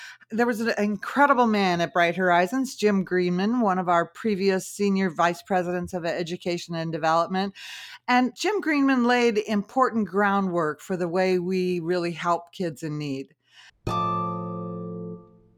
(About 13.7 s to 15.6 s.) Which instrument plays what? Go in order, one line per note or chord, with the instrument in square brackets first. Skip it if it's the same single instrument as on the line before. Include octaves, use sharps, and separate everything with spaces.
[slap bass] A2 F3 [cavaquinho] D#5 A5 D6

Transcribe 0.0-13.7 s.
there was an incredible man at Bright Horizons, Jim Greenman, one of our previous senior vice presidents of education and development. And Jim Greenman laid important groundwork for the way we really help kids in need.